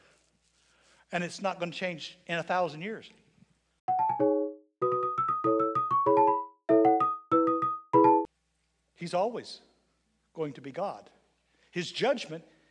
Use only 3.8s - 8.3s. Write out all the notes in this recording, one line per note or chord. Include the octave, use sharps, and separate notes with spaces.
F#5
A5
G#5
D#4 G#4 C#5
F#4 B4 D#6
D#6
D#6
E6
D#6
E4 A4 C#5 D#6
E6
D#6
C#6
E4 G#4 C#5 B5
A5
B5
E4 A4 C#5 E5
F#5
D#6
E4 B4 E6
D#6
D#6
E4 G#4 B4 B5
A5